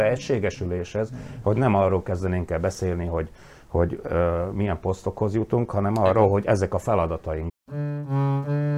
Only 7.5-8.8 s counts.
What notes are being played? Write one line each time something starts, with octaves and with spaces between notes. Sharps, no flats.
D3
C#3
D3